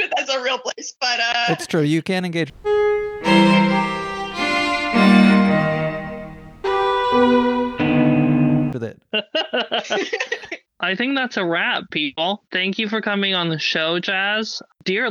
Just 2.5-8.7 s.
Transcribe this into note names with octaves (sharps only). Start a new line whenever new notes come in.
G#4
E3 G3 E4 A#4 C5
G4
D4 F4
G3 A#3 D#4 F4 F#5 A6
D#3
G4 B4
B3
D3 D#3 B3 D#4